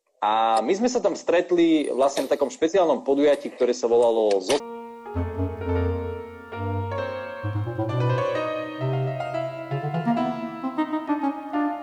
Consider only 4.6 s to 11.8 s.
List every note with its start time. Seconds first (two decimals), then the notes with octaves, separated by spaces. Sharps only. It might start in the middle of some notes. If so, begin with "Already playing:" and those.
Already playing: A#3 A#4
5.06 G#4
5.15 F2 A3 A4
5.38 F#2
5.61 F2 A#4
5.69 A4
5.75 A#3 A#4
6.52 G2 A#3 A#4
6.91 C#5
6.98 C4 C5
7.44 G#2
7.55 G#2
7.66 A#2
7.78 A2
7.89 B2 D4 D5
8.00 B4
8.09 C5
8.18 C#5
8.26 D5
8.35 D#4 D#5
8.80 C3 E5
8.93 F5
9.07 E5
9.20 F5
9.34 E4 E5
9.71 C#3 F4 F5
9.83 D3
9.93 E3 F4 F5
10.06 A#3
10.11 F5
10.16 B3 E4 E5
10.63 C4
10.77 D#4
10.92 D#4
11.07 D4 D#4 D#5
11.23 C#4
11.53 D4 F4 F5